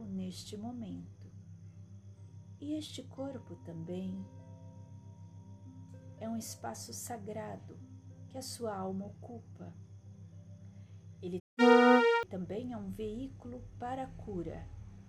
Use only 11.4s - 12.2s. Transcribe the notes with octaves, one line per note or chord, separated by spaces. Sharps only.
B3 A#4